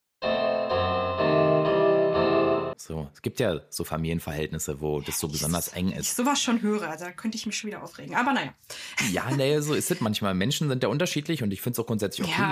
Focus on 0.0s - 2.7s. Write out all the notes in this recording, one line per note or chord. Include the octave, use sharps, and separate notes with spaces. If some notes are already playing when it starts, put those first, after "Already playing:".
B2 A3 C4 C5
F#2 F#3 C4 C5
C3 D#3 A3 C4
C3 E3 G3 D#5
E2 C3 E3 A3 C4